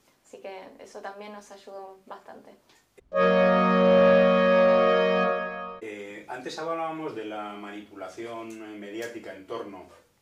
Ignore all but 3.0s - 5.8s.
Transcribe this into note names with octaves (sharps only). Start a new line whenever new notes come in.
F#3 A#3 C#5 D#5